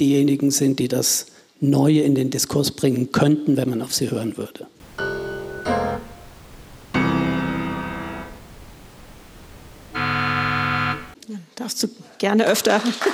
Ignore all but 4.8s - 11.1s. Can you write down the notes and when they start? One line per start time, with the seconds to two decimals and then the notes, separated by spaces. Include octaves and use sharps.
4.99 C2 F2 F#6
5.65 F1 G#3 A#3 D#4 C5
6.94 E1 C2 F2 E3 C#7
9.94 G#2 D3 B3 F6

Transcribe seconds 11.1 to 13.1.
Ja, darfst du gerne öfter